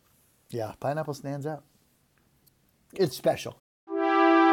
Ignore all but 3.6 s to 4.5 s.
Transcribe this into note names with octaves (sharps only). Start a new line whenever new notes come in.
E4 G4